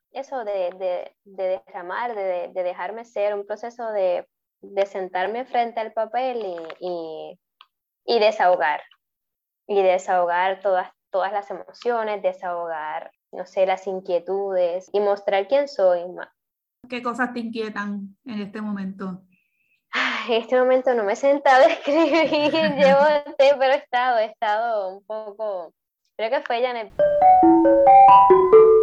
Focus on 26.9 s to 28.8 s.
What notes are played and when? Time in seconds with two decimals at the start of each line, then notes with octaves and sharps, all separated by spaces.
26.99 D5
27.22 F#5
27.43 E4
27.65 C#5
27.87 G5
28.08 B5
28.30 F#4
28.53 A4